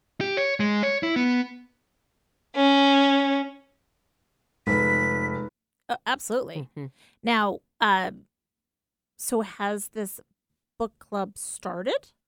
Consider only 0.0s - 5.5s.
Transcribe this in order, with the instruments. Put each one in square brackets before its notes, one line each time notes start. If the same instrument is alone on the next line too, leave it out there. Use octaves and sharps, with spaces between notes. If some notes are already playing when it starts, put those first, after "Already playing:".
[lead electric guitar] G4
C#5
G#3
C#5
E4
B3
[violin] C#4
[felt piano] F1 [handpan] G#3 D#4 B4 [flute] B6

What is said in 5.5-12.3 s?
Uh, absolutely. Mhm. Now, uh, so has this book club started?